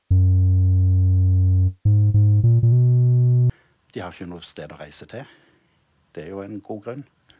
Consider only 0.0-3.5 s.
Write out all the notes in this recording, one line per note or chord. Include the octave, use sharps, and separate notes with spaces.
F#2
G#2
G#2
A#2
A#2
B2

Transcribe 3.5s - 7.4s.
De har ikke noe sted å reise til. Det er jo en god grunn.